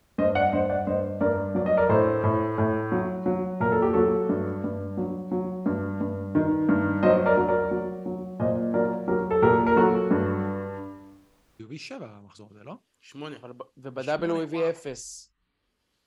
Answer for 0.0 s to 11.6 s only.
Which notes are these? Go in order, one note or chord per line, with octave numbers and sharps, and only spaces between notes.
G2 C5 D#5
D5 F#5
G2 C5 D#5
D5 F#5
G2 C5 D#5
G2 A#4 D5
F#3 D5
D#5
A#4 D5
A2 A4 C5
A2
A2
F#3
F#3
A#2 A#4
A4
G4
F#3 F#4 A4
G2
G2
F#3
F#3
G2
G2
D#3
G2
F#3 C5 D#5
A#4 D5
F#3
A#4 D5
F#3
F#3
A#2 C5 D#5
F#3 A#4 D5
F#3 G4 A#4
A4
A#2 G4 A#4
A#4
F#3 F#4 A4
G2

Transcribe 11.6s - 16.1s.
הוא הביא שבע במחזור הזה, לא? שמונה. וב double הוא הביא אפס.